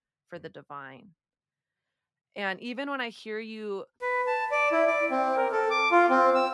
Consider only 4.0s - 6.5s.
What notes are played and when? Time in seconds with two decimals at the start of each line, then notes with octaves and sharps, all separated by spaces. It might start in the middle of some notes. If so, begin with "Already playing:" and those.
4.01 B4
4.27 A5
4.51 D5
4.72 E4
4.87 D5
5.11 C4
5.37 A#4
5.52 A4
5.70 D6
5.91 F4
6.10 C4
6.35 E6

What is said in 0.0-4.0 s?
for the divine. And even when i hear you